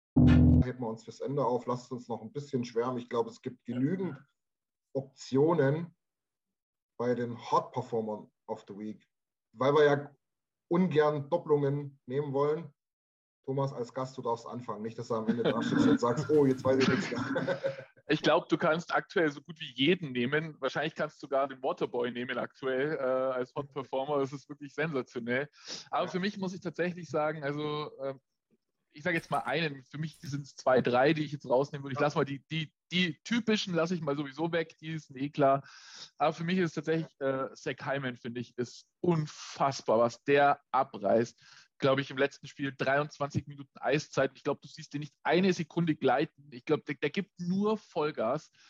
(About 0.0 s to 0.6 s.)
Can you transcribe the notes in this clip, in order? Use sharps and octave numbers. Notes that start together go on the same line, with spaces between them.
E1 E2 D3